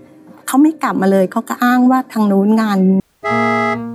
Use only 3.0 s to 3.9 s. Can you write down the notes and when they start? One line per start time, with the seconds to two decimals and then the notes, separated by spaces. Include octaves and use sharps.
3.24 A#2 A#3 G#4 E5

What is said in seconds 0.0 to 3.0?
เขาไม่กลับมาเลยเขาก็อ้างว่าทางนู้นงาน